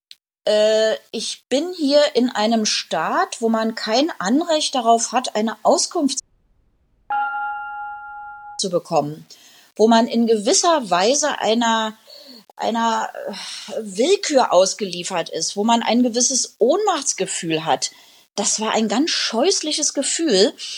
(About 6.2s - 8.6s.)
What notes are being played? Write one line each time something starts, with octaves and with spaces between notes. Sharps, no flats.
G#5 F6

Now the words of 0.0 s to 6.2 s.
äh, ich bin hier in einem Staat, wo man kein Anrecht darauf hat, eine Auskunft